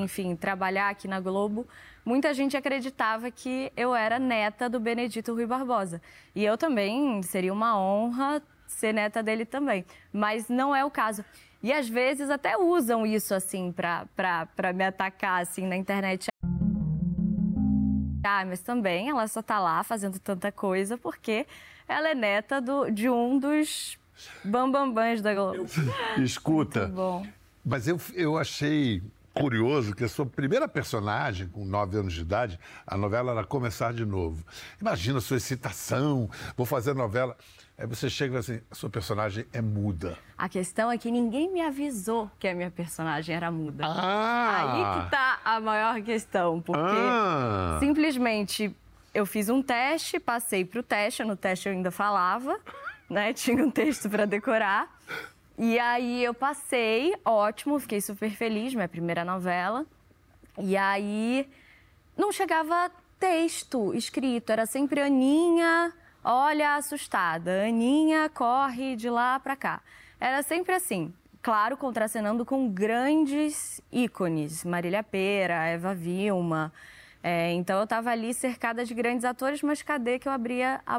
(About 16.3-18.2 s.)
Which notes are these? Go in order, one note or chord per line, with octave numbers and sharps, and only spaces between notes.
C#2 C#3 F3
F3 G#3
G#3
D#3 G3
F3
F3 G#3
F3 G#3
D#2 C#3 G#3 C4